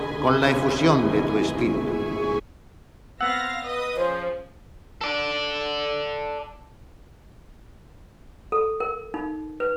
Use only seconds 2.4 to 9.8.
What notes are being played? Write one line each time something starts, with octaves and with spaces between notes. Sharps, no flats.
B3 C4 F5 F#5 E6 A#6
B4 D#5 D#6
F3 C#4 G#4 C5
A4 D5
A4
A#4
D#4
B4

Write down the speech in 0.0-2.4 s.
con la efusión de tu Espíritu,